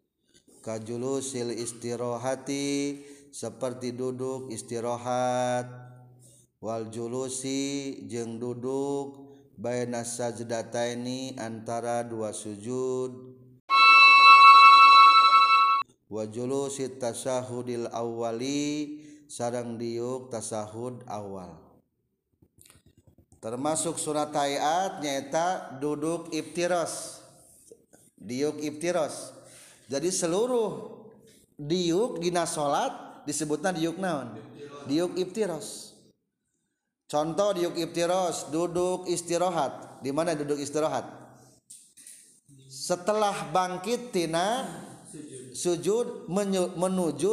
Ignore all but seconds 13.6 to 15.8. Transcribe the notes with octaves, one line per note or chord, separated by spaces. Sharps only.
C#6 E6